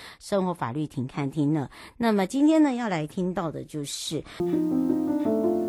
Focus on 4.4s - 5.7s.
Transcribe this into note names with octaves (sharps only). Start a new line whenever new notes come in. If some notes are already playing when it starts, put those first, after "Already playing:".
Already playing: F3
D#4
C4
D#4
D4
A3
F4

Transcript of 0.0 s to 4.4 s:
生活法律庭看听呢。那么今天呢要来听到的就是